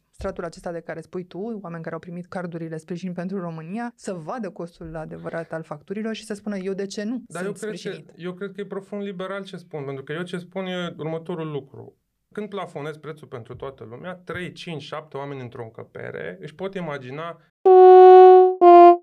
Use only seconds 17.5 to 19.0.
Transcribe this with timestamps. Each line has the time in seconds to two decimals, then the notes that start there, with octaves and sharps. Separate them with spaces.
17.67 F#4
18.62 F4